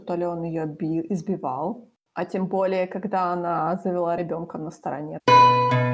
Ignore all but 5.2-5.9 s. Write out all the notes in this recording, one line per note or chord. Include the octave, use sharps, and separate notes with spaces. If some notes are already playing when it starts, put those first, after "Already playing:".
B2 B4
B2